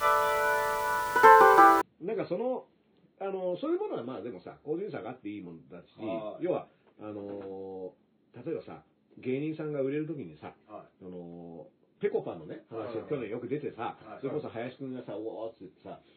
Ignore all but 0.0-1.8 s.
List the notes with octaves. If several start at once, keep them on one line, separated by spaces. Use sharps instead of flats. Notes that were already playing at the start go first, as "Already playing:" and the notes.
Already playing: A4 B4 D5 E5
B4
A4 C5
G4 B4
E4 G4